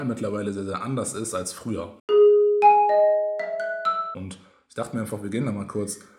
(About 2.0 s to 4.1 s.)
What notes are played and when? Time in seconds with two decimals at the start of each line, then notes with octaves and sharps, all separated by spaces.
2.09 G#4
2.62 G#5
2.89 D#5
3.39 E5
3.60 F#6
3.85 E6